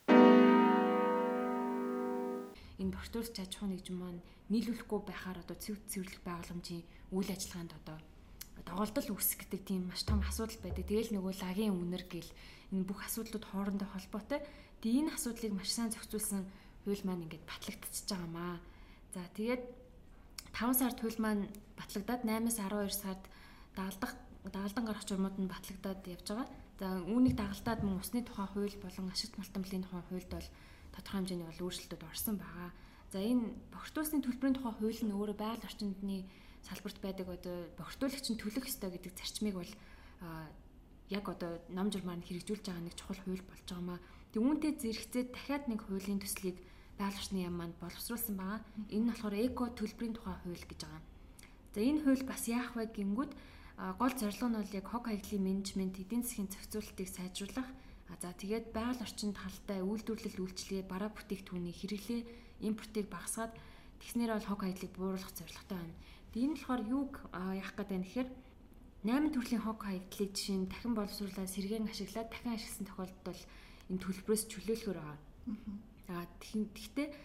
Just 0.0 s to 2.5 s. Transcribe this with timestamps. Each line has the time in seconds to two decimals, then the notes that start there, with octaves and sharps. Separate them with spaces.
0.08 G3 A3 B3 D#4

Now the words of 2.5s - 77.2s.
энэ бохирдуулж аж ахуйн нэгжин маань нийлүүлэхгүй байхаар одоо цэв цэвэрлэх байгууламжийн үйл ажиллагаанд одоо доголдол үүсгдэг тийм маш том асуудал байдаг. Тэгэл нөгөө лагийн үнэр гэл энэ бүх асуудлууд хоорондоо холбоотой. Тэгээ энэ асуудлыг маш сайн зохицуулсан хууль маань ингээд батлагдчихж байгаамаа. За тэгээд 5 сард хууль маань батлагдаад 8-аас 12 сард дагалдах дагалдан гарах журмууд нь батлагдаад явж байгаа. За үүнийг дагалдаад мөн усны тухай хууль болон ашигт малтамлын тухай хуульд бол тодорхой хэмжээний бол өөрчлөлтүүд орсон байгаа. За энэ бохирдуулсны төлбөрийн тухай хууль нь өөрөө байгаль орчиндны салбарт байдаг одоо бохирдуулагч нь төлөх ёстой гэдэг зарчмыг бол яг одоо ном журмаар нь хэрэгжүүлж байгаа нэг чухал хууль болж байгаамаа. Тэг үүнтэй зэрэгцээ дахиад нэг хуулийн төслийг байгаль орчны яам манд боловсруулсан байгаа. Энэ нь болохоор эко төлбөрийн тухай хууль гэж байгаа. За энэ хууль бас яах вэ гингүүд гол зорилго нь бол яг хог хаягдлын менежмент эдийн засгийн зохицуулалтыг сайжруулах за тэгээд байгаль орчинд халтай үйлдвэрлэл үйлчлэгээ бараа бүтээгдэхүүний хэрэглээ импортыг багасгаад Тэгснээр бол хог хаягдлыг бууруулах зорилготой байна. Тийм болохоор юуг яах гээд байна гэхээр 8 төрлийн хог хаягдлыг жишээ нь дахин боловсруулаад сэргээн ашиглаад дахин ашигласан тохиолдолд бол энэ төлбөрөөс чөлөөлөхөр байгаа. Аа тэгтээ